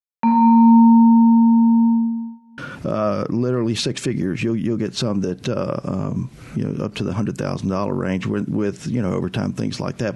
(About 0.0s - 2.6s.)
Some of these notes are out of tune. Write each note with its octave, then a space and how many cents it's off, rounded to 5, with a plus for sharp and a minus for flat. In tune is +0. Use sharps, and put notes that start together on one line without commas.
A#3 -25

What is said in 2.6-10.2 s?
uh, literally six figures. You'll you'll get some that uh, um, you know up to the hundred thousand dollar range with, with you know overtime things like that.